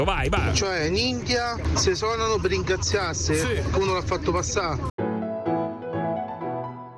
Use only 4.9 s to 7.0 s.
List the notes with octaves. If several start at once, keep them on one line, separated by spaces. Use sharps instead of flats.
A2 F#3 A3 C#4 B4
E5
A2 E3 B3 E4
B4
A2 E3 B3 E4 C#5
E5
F#5
A5
B2 B3 E4 B5
B5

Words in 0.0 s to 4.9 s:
Vai, vai. Cioè in India se suonano per ringraziarsi che uno l'ha fatto passare.